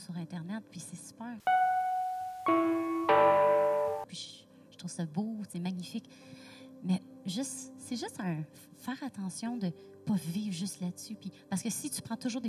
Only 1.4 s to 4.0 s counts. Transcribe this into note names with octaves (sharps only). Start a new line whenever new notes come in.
F#5
E4 C#6
A4 D5 G5 A5 B5